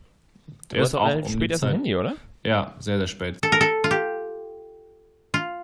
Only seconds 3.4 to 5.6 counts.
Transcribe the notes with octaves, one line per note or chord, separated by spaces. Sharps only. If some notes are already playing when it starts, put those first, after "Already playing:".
A4
A#4
A4
F4
G4
F4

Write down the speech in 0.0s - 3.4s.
Der ist auch um spät erst ein. Handy, oder? Ja, sehr, sehr spät.